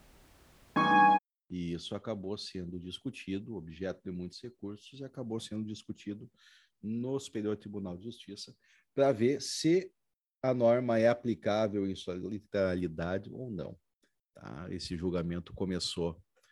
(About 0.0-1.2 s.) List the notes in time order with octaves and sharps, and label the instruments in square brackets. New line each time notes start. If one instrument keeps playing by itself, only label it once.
[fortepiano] G2 D#4 C#6 [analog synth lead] G#5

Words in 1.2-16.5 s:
E isso acabou sendo discutido, objeto de muitos recursos, e acabou sendo discutido no Superior Tribunal de Justiça para ver se a norma é aplicável em sua literalidade ou não. Tá? Esse julgamento começou